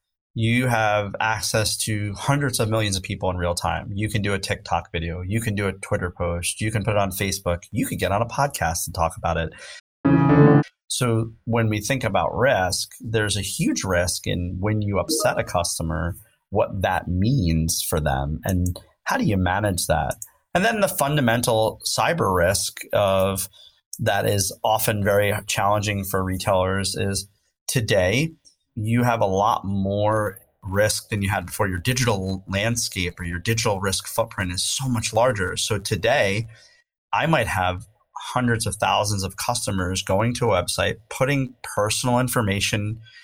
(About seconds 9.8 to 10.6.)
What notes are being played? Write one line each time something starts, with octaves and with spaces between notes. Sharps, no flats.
C#3 E3
D3
A2
D3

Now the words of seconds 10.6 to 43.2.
So when we think about risk, there's a huge risk in when you upset a customer, what that means for them and how do you manage that? And then the fundamental cyber risk of that is often very challenging for retailers is today you have a lot more risk than you had before. Your digital landscape or your digital risk footprint is so much larger. So today I might have hundreds of thousands of customers going to a website, putting personal information